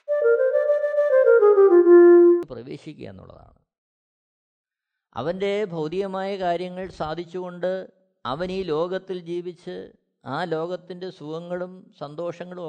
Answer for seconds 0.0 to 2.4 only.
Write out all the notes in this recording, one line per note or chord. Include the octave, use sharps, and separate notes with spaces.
D5
A#4
C5
D5
D5
D5
D5
C5
A#4
G#4
G4
F4
F4